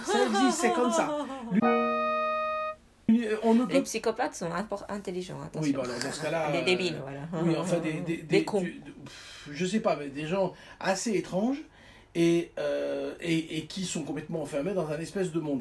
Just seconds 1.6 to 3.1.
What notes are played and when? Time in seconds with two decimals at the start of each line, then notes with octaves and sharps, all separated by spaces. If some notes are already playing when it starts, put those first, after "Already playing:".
1.62 A#3 D#5 F#5